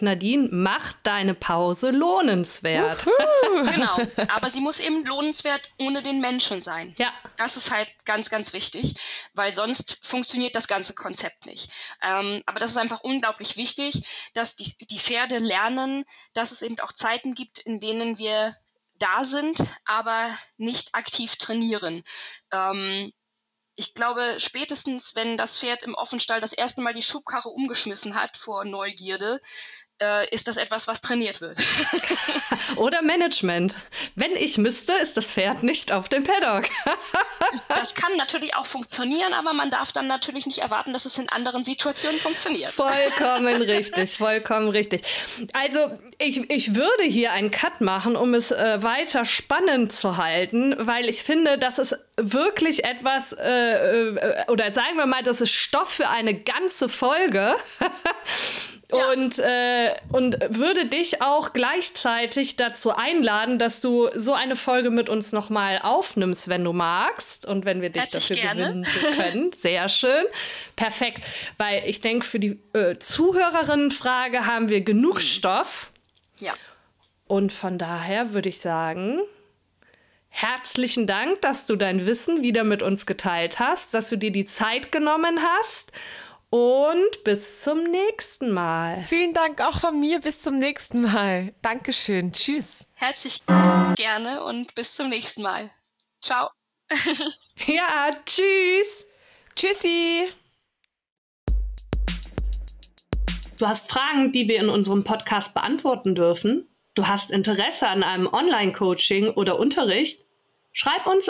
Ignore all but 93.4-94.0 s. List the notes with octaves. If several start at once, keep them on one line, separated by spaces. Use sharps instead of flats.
F2 F3